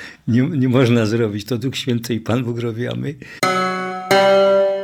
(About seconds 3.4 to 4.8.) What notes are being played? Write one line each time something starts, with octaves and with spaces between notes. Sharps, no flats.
F#3
G3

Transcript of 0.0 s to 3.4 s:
nie, nie można zrobić. To Duch Święty i Pan Bóg robi, a my,